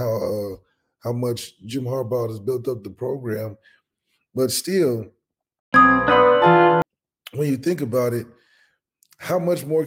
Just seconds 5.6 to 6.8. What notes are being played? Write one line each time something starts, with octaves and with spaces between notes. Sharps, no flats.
B1 C4 D#6 G#6
B3 D4 B4 F#5 C6 E6 G6
E3 F4 G#4 A5